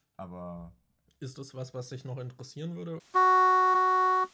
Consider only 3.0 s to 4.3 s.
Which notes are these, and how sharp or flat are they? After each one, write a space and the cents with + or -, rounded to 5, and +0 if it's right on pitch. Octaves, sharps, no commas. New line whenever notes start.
F#4 +5
F#4 +5